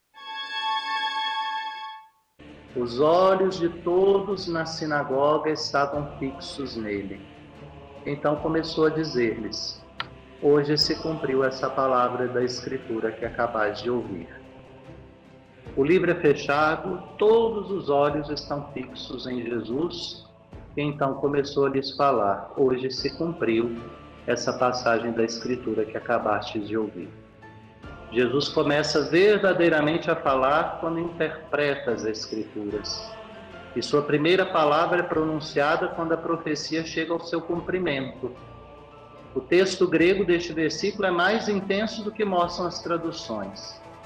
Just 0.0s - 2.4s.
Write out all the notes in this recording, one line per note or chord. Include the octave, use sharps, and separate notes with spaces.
A5 C#6 G#6